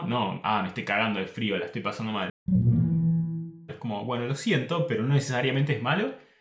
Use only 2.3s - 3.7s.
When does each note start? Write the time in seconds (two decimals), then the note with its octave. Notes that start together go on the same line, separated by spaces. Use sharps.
2.48 F#3
2.55 A2
2.62 A#2
2.69 A#3
2.76 E3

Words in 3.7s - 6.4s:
Es como, bueno, lo siento, pero no necesariamente es malo.